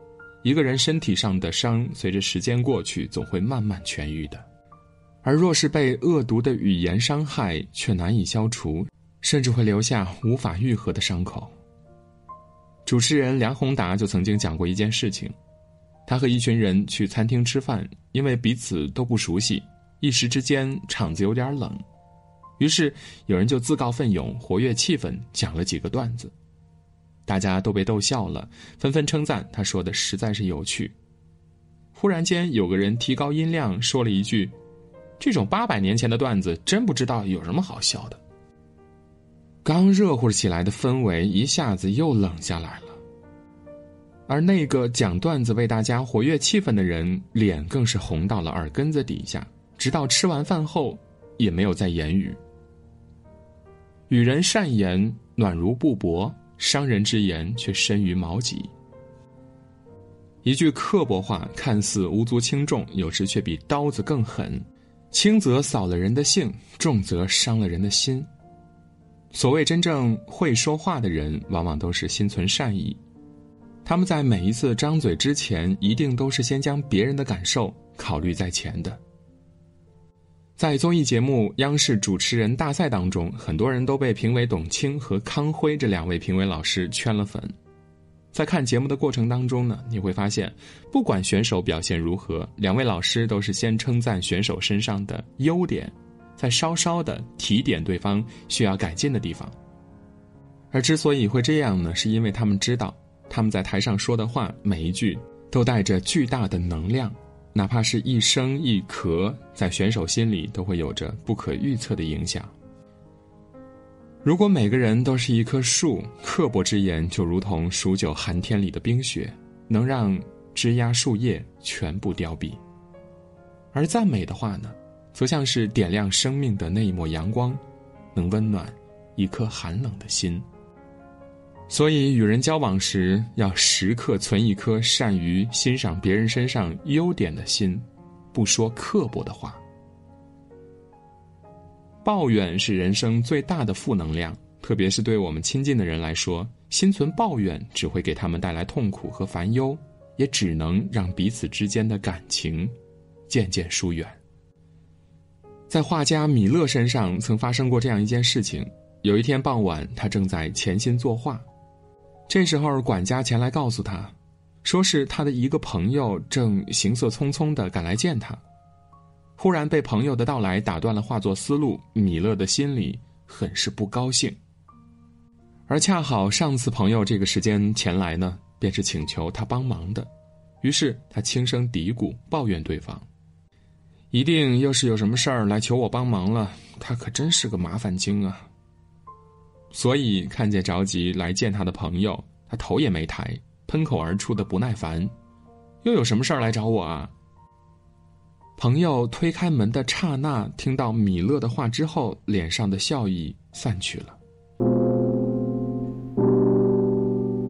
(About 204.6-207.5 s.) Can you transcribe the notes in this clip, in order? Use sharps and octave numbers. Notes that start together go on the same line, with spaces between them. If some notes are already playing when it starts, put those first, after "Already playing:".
Already playing: B2 G#3 C4 F4
B2 G3 D4